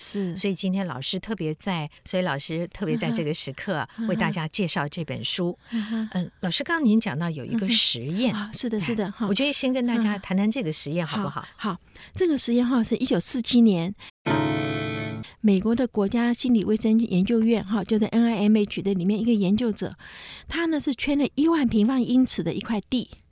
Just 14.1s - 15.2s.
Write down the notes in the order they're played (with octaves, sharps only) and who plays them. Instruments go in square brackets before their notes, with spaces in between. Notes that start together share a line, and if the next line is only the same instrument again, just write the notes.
[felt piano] D#1 C#3 A5 [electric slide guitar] A2 [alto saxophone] A3 [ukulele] D#4 F4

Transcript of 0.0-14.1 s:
是，所以今天老师特别在，所以老师特别在这个时刻为大家介绍这本书。嗯，嗯老师刚刚您讲到有一个实验，嗯、是的，是的，我觉得先跟大家谈谈这个实验好不好？好，好，这个实验哈是一九四七年